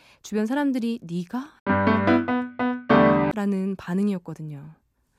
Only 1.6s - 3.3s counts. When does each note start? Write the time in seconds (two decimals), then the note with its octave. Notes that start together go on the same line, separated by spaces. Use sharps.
1.66 G2 G3
1.87 A3 D4
2.07 B3 E4
2.28 B3
2.59 B3
2.89 E2 D3 G3 A3 D4